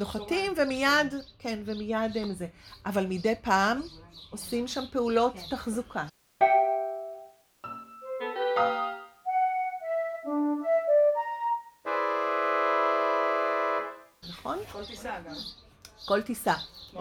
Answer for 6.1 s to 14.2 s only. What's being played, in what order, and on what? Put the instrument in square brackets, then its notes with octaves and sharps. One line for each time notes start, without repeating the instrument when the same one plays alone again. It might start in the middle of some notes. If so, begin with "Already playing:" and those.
[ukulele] G4 E5 F#5 G5
[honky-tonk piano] E6
[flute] C5
[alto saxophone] B3 [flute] A4
[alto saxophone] G4 [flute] B4
[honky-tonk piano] F5 A#5 D#6
[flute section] F#5
E5
D4
E5
D5
A#5
[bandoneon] E4 G#4 B4 C5 D5 E5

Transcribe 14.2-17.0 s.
נכון? כל טיסה אגב, כל טיסה. כמו